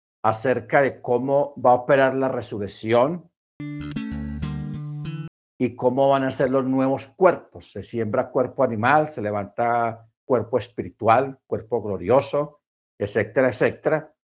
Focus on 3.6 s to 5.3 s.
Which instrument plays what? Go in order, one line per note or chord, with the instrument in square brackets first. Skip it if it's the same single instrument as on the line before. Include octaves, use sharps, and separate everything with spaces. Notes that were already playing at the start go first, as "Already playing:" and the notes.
Already playing: [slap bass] D3 D4
D2
A3 C#4
D2
D3 G3 A#3
D3
E3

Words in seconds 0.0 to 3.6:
acerca de cómo va a operar la resurrección